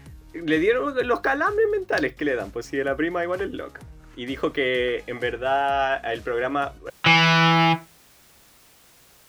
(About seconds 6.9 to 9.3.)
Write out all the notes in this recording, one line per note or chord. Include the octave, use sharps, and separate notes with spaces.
E3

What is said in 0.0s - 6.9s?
Le dieron los calambres mentales que le dan, pues si la prima igual es loca. Y dijo que en verdad el programa,